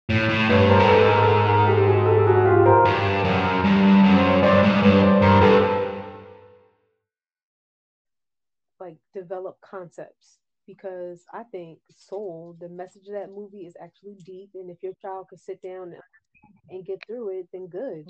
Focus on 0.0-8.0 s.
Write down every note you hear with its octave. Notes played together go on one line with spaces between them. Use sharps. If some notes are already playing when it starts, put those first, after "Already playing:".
A2
A2
G2 B4 C#5
A#4 C5
A2 A#4
G#2 A4 B4
G#4 A#4
A4
G#4 A#4
G#4 A#4
G4 A4
F#4 G#4
G4 A4
F#4 G#4
F4 G4
A#4 C5
G2
F#2
G2
F#2
C5
C#5
G2 C5 D5
G#2
G2 B4 C#5
C5 D5
G2 A#4 C5
G2 A4 B4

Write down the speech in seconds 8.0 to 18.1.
like develop concepts because I think Soul, the message of that movie is actually deep, and if your child could sit down and, and get through it, then good.